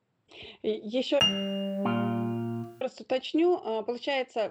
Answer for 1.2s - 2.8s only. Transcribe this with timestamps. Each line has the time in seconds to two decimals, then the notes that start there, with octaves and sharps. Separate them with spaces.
1.21 G3 F7
1.85 A#2 F4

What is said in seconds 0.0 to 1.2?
Еще